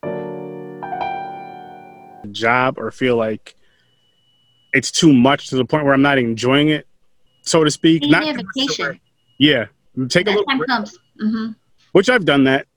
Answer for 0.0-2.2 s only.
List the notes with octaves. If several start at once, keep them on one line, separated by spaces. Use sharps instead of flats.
D3 F#3 A#3 D4 D5
G5
F#5
G5